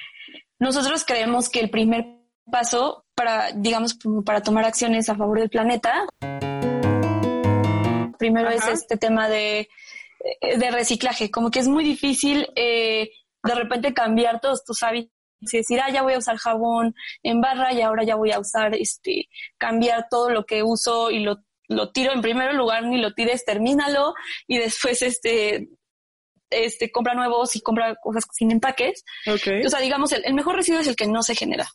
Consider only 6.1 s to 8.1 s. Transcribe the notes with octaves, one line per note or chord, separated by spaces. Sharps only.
C#3
C#3
B3
G#2
E4
B3
G#2
E3
A#2